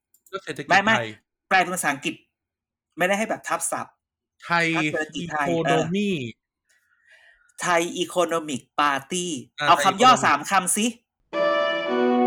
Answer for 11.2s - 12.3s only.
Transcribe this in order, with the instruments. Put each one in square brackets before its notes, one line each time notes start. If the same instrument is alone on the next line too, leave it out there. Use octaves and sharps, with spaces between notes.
[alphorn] E4 [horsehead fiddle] D5
[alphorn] B3 [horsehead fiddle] F#4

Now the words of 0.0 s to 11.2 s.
ก็เศรษฐกิจไม่ไม่ไทยแปลเป็นภาษาอังกฤษไม่ได้ให้แบบทับศัพท์ไทยพรรคเศรษฐกิจอีไทยโคเอโนอมี ไทยอีโคโนมิกปาร์ตี้อ่าเอาไทยคำย่อ Economic สามคำสิ